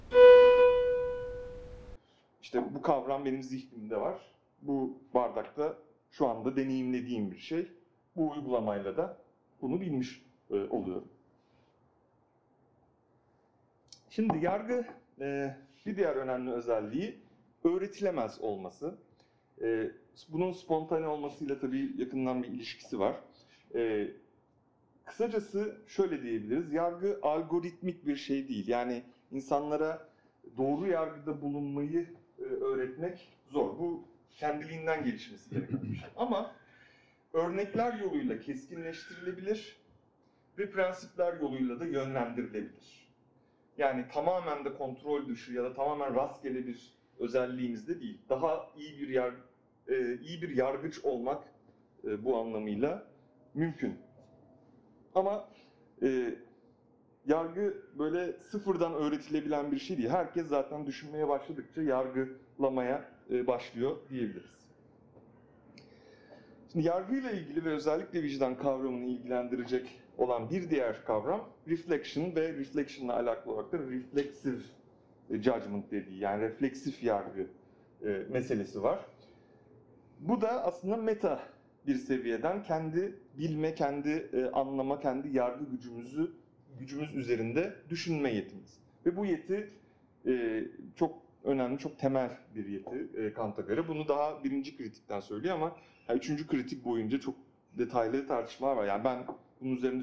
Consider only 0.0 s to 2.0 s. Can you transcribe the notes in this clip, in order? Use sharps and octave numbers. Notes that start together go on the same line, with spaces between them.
B4